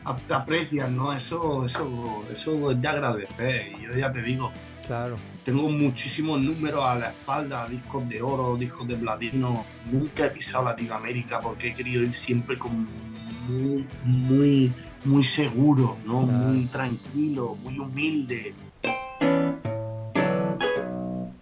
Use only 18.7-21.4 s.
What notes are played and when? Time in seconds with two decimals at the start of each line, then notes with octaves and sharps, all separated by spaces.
18.84 C5 G5
19.21 E3 B3 C#4 D4
19.65 A2
20.15 B2 D3 E3 F#3 D4
20.61 G#4 B4 C#5 G#5
20.76 B1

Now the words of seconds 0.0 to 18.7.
te aprecian, ¿no? Eso, eso, eso es de agradecer. Y yo ya te digo, claro. tengo muchísimos números a la espalda, discos de oro, discos de platino. Nunca he pisado Latinoamérica porque he querido ir siempre con muy, muy, muy seguro, ¿no? Muy tranquilo, muy humilde